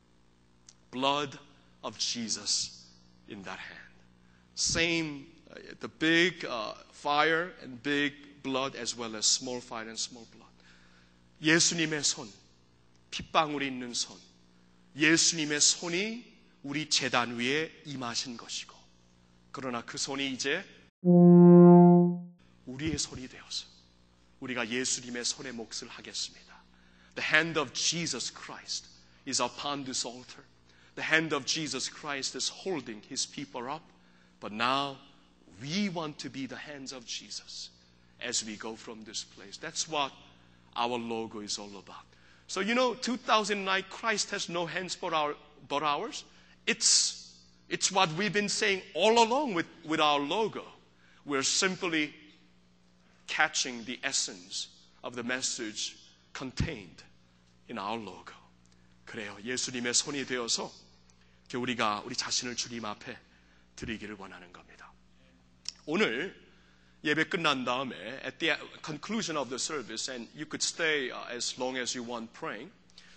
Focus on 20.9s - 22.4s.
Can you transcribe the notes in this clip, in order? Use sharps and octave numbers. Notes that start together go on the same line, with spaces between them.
F3